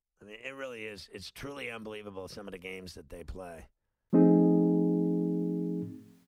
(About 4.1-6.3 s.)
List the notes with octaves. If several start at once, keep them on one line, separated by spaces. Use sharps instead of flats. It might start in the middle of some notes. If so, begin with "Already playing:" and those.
F3 A3 C4 D#4 G#4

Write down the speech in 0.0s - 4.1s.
I mean it really is it's truly unbelievable some of the games that they play.